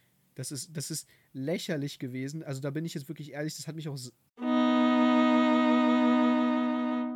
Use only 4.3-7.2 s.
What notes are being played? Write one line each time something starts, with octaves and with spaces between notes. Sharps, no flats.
B3 D#4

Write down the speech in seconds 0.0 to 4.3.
Das ist, das ist lächerlich gewesen. Also da bin ich jetzt wirklich ehrlich, das hat mich auch,